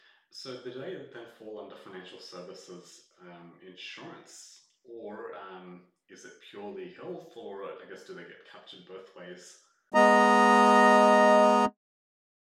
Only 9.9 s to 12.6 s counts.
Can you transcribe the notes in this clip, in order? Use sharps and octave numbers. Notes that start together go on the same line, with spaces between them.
G#3 B3 D#5 A#5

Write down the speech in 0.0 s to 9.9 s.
So do they then fall under financial services um, insurance, or um, is it purely health, or I guess do they get captured both ways?